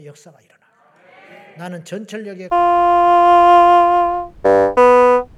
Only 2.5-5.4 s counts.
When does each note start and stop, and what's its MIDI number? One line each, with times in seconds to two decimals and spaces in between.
2.52 4.25 65
4.44 4.67 43
4.77 5.17 59